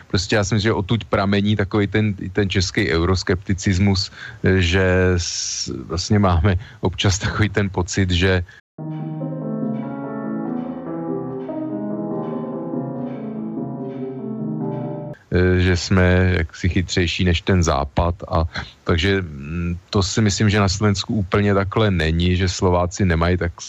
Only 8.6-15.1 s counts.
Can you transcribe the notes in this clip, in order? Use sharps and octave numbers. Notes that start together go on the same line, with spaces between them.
D#3
D#3
C4
A3
C#3
C#4
A3
E3
E2
C4
E3
C3
C3
D#4
G#3
E3
D#2
C4
E3
C#3
E2
A3
E3
C#3
C3
C3
A3
D#3
C2
C2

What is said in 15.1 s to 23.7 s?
eh, že jsme jaksi chytřejší než ten západ a takže mm, to si myslím, že na Slovensku úplně takhle není, že Slováci nemají tak,